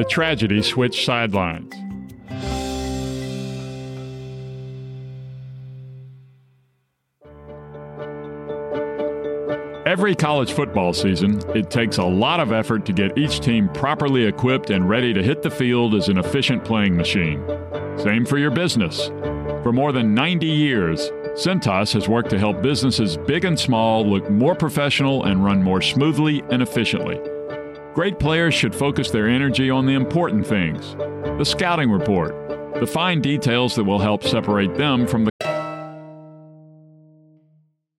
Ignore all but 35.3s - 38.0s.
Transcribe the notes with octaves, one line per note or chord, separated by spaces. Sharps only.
D#3 E5